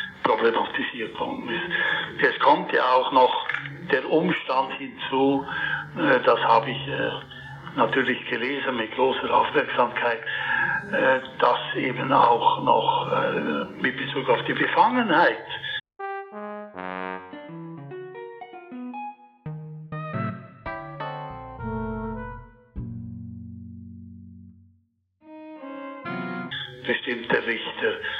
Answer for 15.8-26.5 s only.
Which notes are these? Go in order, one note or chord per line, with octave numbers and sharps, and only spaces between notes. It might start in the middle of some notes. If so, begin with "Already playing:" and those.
G4
G#3
F#2
D4
E3
C#3
F#4
A#4
F#5
F4
B3
G#5
D#3
D#3 D#5
A2 C3 F#3 E5
D3 E4 G4 C#5
C4 F#4 A4 D#5
A#1
F1 A#2 A3 A#4
B4
F#2 A#2
D#4
C#4 C5
C3 E3 F#3 B3 F4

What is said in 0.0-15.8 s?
problematisiert worden ist. Es kommt ja auch noch der Umstand hinzu, äh, das habe ich äh, natürlich gelesen mit großer Aufmerksamkeit, äh, dass eben auch noch mit Bezug auf die Befangenheit